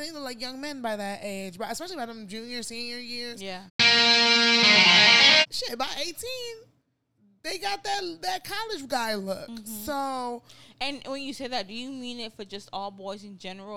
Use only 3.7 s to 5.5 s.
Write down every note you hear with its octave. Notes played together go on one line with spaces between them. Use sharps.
A#3
G#3
F#3
F3
G#3
A#3
C#4
D#4